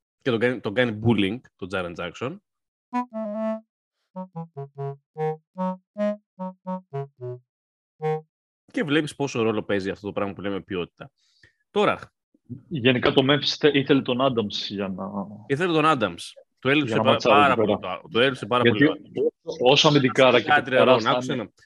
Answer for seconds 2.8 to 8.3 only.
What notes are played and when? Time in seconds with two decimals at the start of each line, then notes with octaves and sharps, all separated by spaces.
2.94 B3
3.14 A3
3.25 G#3
3.34 A3
4.16 F#3
4.36 E3
4.56 C#3
4.77 C#3
5.18 D#3
5.58 F#3
5.98 G#3
6.39 F#3
6.67 F#3
6.93 C#3
7.21 B2
8.02 D#3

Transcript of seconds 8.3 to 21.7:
Και βλέπεις πόσο ρόλο παίζει αυτό το πράγμα που λέμε ποιότητα. Τώρα, Γενικά το Memphis θε- ήθελε τον Adams για να... ήθελε τον Adams. Του έλειψε Για να πα- ματσάρει πάρα εκεί πολύ. πέρα. το- Του έλειψε πάρα Γιατί πολύ. όσο αμυντικάρα και Κάτι ρε, Ρον, παιχταράς άκουσε να είναι- ένα.